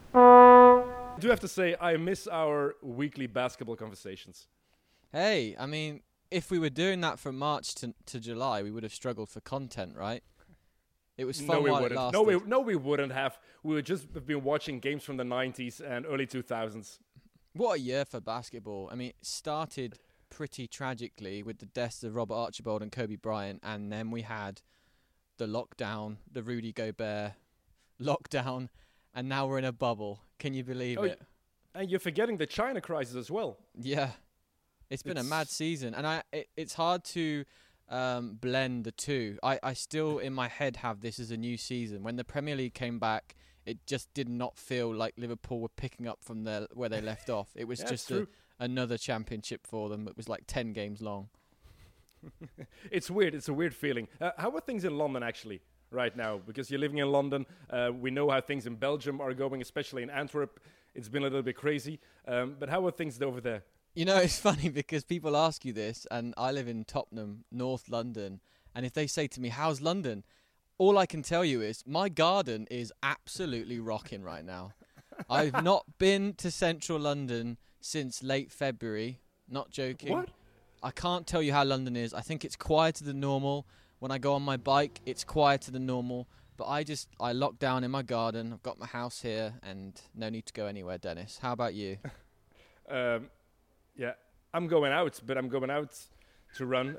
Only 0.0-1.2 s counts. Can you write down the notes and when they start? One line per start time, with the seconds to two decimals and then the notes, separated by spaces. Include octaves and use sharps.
0.16 B3